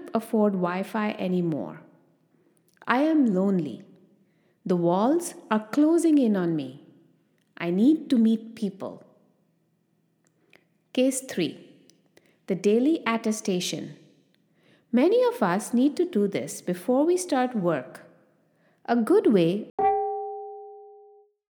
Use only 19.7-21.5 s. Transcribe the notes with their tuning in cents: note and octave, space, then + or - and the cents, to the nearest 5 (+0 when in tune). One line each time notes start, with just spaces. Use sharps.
G#4 +0 G5 +0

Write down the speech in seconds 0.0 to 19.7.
afford Wi Fi anymore. I am lonely. The walls are closing in on me. I need to meet people. Case 3 The Daily Attestation. Many of us need to do this before we start work a good way